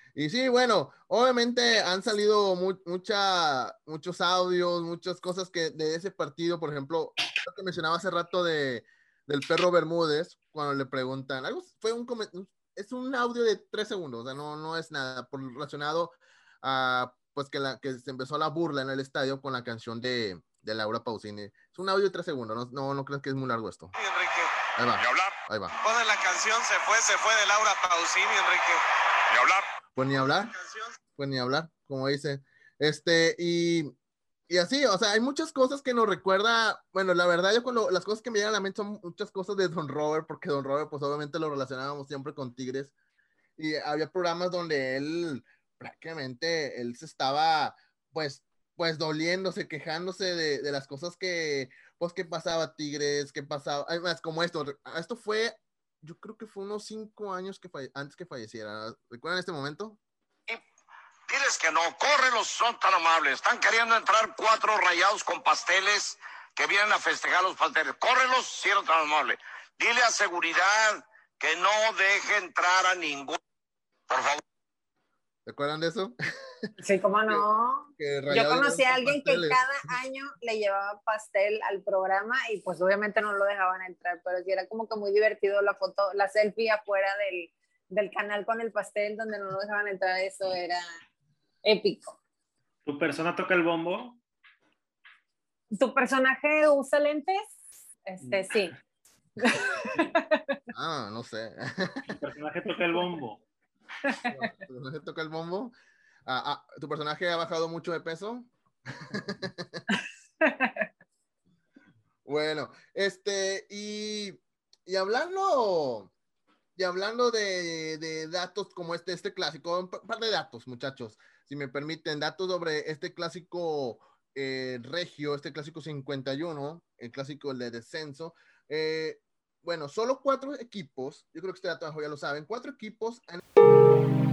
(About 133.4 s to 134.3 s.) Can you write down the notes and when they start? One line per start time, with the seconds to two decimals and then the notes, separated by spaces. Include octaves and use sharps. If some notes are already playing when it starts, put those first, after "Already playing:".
133.57 C3 D#3 G3 G#4 A#4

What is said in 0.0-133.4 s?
Y sí, bueno, obviamente han salido mucha, muchos audios, muchas cosas que de ese partido, por ejemplo, lo que mencionaba hace rato de, del perro Bermúdez, cuando le preguntan, algo fue un es un audio de tres segundos, o sea, no, no es nada por, relacionado a pues que, la, que se empezó la burla en el estadio con la canción de, de Laura Pausini. Es un audio de tres segundos, no, no, no crees que es muy largo esto. Ahí va. hablar. Ahí va. Ponen la canción Se fue, se fue de Laura Pausini, Enrique. Ni hablar. Pues ni hablar. Pues ni hablar, como dice. Este, y, y así, o sea, hay muchas cosas que nos recuerda, bueno, la verdad, yo cuando las cosas que me llegan a la mente son muchas cosas de Don Robert, porque Don Robert, pues obviamente lo relacionábamos siempre con Tigres. Y había programas donde él, prácticamente, él se estaba, pues, pues doliéndose, quejándose de, de las cosas que, pues, que pasaba Tigres, que pasaba, además, como esto, esto fue, yo creo que fue unos cinco años que antes que falleciera. ¿Recuerdan este momento? Diles que no, córrelos, son tan amables. Están queriendo entrar cuatro rayados con pasteles que vienen a festejar los pasteles. Córrelos, si eres tan amable. Dile a seguridad que no deje entrar a ningún. Por favor. ¿Recuerdan de eso? Sí, cómo no. Yo conocí a alguien que cada año le llevaba pastel al programa y pues obviamente no lo dejaban entrar, pero sí era como que muy divertido la foto, la selfie afuera del, del canal con el pastel donde no lo dejaban entrar, eso era épico. ¿Tu persona toca el bombo? ¿Tu personaje usa lentes? Este, sí. ah, no sé. ¿Tu personaje toca el bombo? ¿Tu personaje toca el bombo? Ah, ah, ¿Tu personaje ha bajado mucho de peso? bueno, este, y, y hablando y hablando de, datos como este, este clásico, un par de datos, muchachos, si me permiten, datos sobre este clásico eh, regio, este clásico 51, el clásico de descenso. Eh, bueno, solo cuatro equipos, yo creo que este dato ya lo saben, cuatro equipos han